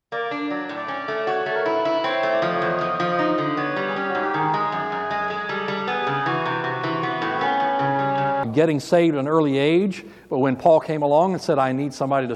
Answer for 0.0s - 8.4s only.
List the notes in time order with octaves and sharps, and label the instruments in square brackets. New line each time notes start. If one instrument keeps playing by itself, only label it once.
[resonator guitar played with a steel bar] A#3 [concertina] D5
[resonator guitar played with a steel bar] D4
[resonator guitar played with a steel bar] F#3 [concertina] D5
[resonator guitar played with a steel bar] A2
[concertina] D5
[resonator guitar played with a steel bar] C#4
A3
[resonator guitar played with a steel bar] F#4 [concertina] C#5
[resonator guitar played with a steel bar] A3
[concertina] A#4
[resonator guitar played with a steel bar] E4 [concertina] B4
[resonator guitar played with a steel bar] E4
[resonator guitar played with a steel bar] C4 [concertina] C#5
[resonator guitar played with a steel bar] A3
[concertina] D5
[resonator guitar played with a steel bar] F3 [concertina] D#5
[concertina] C#5
[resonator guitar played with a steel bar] E2
[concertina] D#5
[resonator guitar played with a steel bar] F3
F3
D#4
D3
[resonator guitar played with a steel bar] B3 [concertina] C#5
[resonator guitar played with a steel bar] G3
[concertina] G#4
[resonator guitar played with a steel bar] C#4 [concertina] G4
[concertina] F#4
[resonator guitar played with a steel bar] G#2
[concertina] G4
[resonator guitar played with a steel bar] D#3 [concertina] G#4
[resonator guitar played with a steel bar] G#3
F#2
F#2
G#3
G#3
[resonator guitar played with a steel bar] G3 [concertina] A4
[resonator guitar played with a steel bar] G3
[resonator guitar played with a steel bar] B3 [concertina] G#4
[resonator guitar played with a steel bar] C#3
[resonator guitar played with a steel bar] E3 [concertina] F#4
[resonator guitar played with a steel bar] C3
[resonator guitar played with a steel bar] C3 [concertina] F#4
[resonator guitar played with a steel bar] E3
B3
A2
[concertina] C4
[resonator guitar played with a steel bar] B3 [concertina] C#4
[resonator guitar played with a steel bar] A2
C#3
G3
C#3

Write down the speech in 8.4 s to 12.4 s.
getting saved at an early age, but when Paul came along and said, I need somebody to